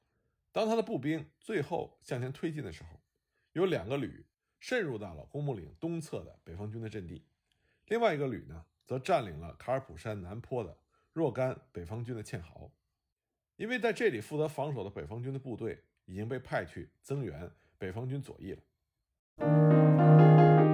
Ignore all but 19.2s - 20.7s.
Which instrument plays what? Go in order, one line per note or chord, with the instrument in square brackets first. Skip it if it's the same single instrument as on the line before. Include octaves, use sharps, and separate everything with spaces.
[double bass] D#3 [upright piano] A#3 D4
[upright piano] C4 D#4
[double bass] D#3 [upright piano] D4 F4
[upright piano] F4 G#4
F4 G#4
D#4 G4